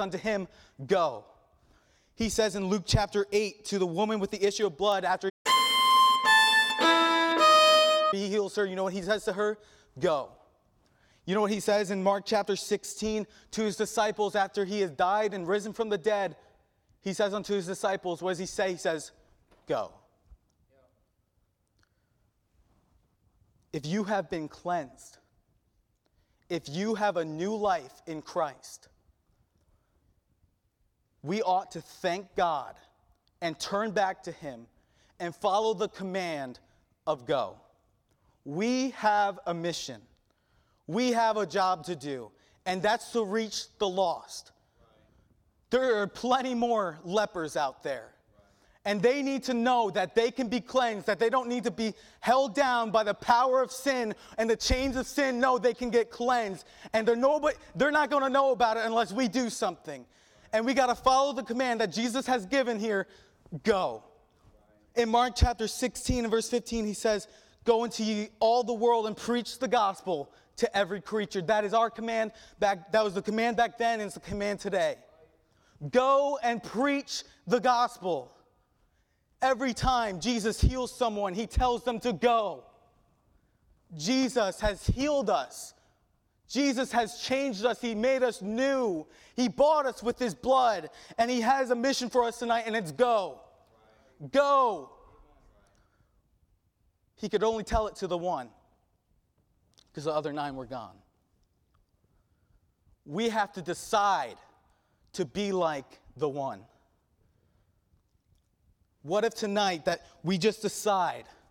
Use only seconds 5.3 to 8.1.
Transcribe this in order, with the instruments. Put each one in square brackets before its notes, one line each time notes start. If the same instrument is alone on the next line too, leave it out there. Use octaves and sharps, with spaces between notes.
[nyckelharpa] C6
A5
E4
D#5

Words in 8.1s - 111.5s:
he heals her, you know what he says to her? Go. You know what he says in Mark chapter 16 to his disciples after he has died and risen from the dead? He says unto his disciples, what does he say? He says, Go. If you have been cleansed, if you have a new life in Christ, we ought to thank God and turn back to Him and follow the command of go. We have a mission, we have a job to do, and that's to reach the lost. There are plenty more lepers out there. And they need to know that they can be cleansed, that they don't need to be held down by the power of sin and the chains of sin. No, they can get cleansed. And they're, nobody, they're not going to know about it unless we do something. And we got to follow the command that Jesus has given here go. In Mark chapter 16 and verse 15, he says, Go into all the world and preach the gospel to every creature. That is our command back, that was the command back then, and it's the command today. Go and preach the gospel. Every time Jesus heals someone, he tells them to go. Jesus has healed us. Jesus has changed us. He made us new. He bought us with his blood. And he has a mission for us tonight, and it's go. Go. He could only tell it to the one because the other nine were gone. We have to decide to be like the one. What if tonight that we just decide